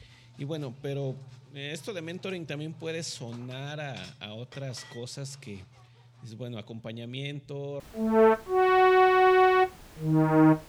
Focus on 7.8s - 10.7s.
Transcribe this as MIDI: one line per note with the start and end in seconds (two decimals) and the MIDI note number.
7.96 8.33 57
8.48 9.63 66
9.99 10.52 51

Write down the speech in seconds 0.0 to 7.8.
Y bueno, pero eh, esto de mentoring también puede sonar a, a otras cosas que es bueno, acompañamiento,